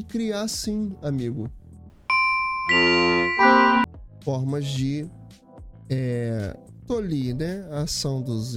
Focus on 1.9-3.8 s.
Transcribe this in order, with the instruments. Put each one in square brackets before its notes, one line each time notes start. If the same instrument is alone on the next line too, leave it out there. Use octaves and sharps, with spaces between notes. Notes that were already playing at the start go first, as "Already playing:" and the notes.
[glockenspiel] C6 [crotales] D7
[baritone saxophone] F2 [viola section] F4 [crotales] B6 F7
[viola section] A#3 C4 [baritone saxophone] G4 [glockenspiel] B5 F#6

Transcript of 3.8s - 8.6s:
formas de é, tolir, né? A ação dos